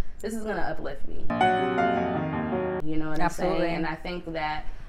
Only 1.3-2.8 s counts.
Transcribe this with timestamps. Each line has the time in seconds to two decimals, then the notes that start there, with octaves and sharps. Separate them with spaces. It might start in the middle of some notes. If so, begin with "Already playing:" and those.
Already playing: A#1
1.41 F#3 F#5
1.59 C3
1.78 F2 F5
1.96 F2
2.15 D#3
2.33 D#2
2.52 F#3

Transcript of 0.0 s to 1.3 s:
this is gonna uplift me.